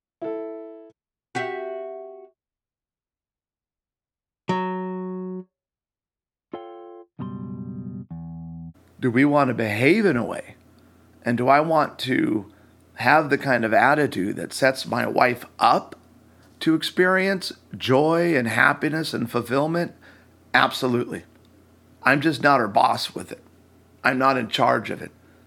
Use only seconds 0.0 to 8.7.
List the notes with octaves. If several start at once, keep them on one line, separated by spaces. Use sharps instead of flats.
E4 A4
F#4 G4 E5
F#3
F4 A4 C#5 F5 G5
C#2 F#2 B2 G3 A#5 C6
E2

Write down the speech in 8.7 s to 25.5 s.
do we want to behave in a way? And do I want to have the kind of attitude that sets my wife up to experience joy and happiness and fulfillment? Absolutely. I'm just not her boss with it. I'm not in charge of it.